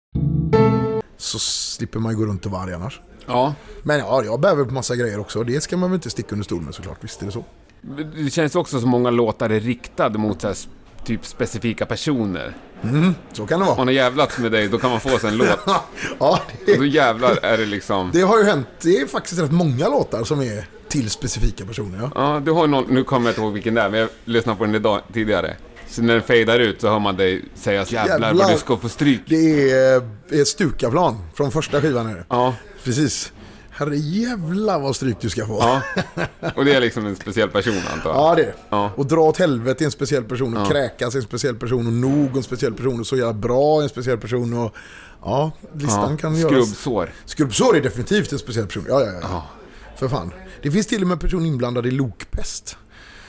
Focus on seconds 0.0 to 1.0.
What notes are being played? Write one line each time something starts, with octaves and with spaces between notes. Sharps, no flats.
D2 C#3 E3 A3
B2 G#3 A3 C4 A4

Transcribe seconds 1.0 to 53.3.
så slipper man ju gå runt och vara arg annars. Ja. Men ja, jag bäver på massa grejer också. Det ska man väl inte sticka under stol med såklart, visst är det så. Det känns också som många låtar är riktade mot så typ specifika personer. Så kan det vara. man har jävlats med dig, då kan man få sig en låt. ja, Och det, då jävlar är det liksom... det har ju hänt. Det är faktiskt rätt många låtar som är till specifika personer. Ja. Ja, du har någon, nu kommer jag inte ihåg vilken det är, men jag lyssnade på den idag, tidigare. Så när den fejdar ut så hör man dig säga jävlar, Jävlar. vad du ska få stryk. Det är, är Stukaplan från första skivan. Är det. Ja, Precis. Herre jävla vad stryk du ska få. Ja. Och det är liksom en speciell person antar jag? Ja, det är. Ja. Och dra åt helvete är en speciell person. Och Ja. kräkas är en speciell person. Och nog en speciell person. Och så jävla bra är en speciell person. Och ja, listan Ja. kan göras. Skrubbsår. Skrubbsår är definitivt en speciell person. Ja, ja, ja. Ja. För fan. Det finns till och med en person inblandad i lokpest.